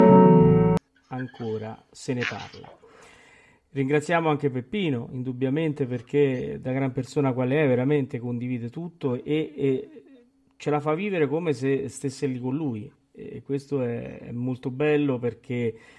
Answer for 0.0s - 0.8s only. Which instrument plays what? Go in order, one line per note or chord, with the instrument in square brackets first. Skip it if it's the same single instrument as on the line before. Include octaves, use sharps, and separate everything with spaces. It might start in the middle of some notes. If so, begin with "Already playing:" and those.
Already playing: [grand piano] F#3 A3 [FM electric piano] B3
[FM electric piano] C#3
E3
A1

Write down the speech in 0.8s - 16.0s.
ancora se ne parla. Ringraziamo anche Peppino, indubbiamente, perché da gran persona quale è, veramente condivide tutto e, e ce la fa vivere come se stesse lì con lui. E questo è, è molto bello perché